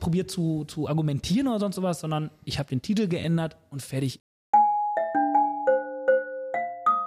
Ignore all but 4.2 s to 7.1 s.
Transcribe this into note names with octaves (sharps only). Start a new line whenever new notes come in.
G#5
E5
D4
G#5
C5
C5
F5
D#6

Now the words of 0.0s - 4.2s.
probiert zu, zu argumentieren oder sonst sowas, sondern ich habe den Titel geändert und fertig